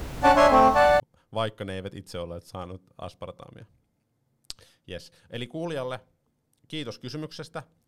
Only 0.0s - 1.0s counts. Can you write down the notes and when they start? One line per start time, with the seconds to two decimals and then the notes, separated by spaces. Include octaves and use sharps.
0.23 C#4 D4 D5 F#5 A5
0.36 D4 C#5 E5 G#5 C6
0.51 A3 C4
0.75 D5 F#5 A5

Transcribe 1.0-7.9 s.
vaikka ne eivät itse olleet saanut aspartaamia. Yes. Eli kuulijalle kiitos kysymyksestä.